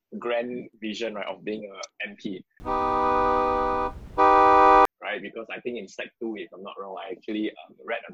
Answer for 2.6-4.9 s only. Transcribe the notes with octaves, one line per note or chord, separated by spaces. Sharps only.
B3 D#4 G4 B4
D#4 G4 B4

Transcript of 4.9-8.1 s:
right? Because I think in Sec 2, if I'm not wrong, I actually um, read a